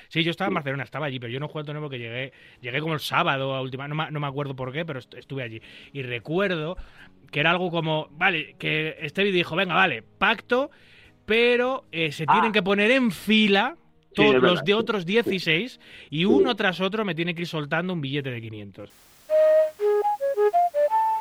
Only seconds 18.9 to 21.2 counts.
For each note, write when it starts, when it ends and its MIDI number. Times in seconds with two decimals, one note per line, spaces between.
19.30 19.61 75
19.81 20.01 68
20.03 20.14 80
20.20 20.35 73
20.36 20.47 68
20.53 20.66 77
20.74 20.86 74
20.90 21.15 81